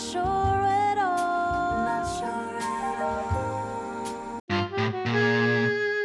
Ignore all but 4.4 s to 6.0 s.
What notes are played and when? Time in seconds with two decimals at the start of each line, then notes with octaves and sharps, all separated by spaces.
4.50 G2 F4
4.71 G4
4.78 A2
4.91 F#4
5.06 A#2
5.13 G#4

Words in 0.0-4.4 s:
sure at all. Not sure at all.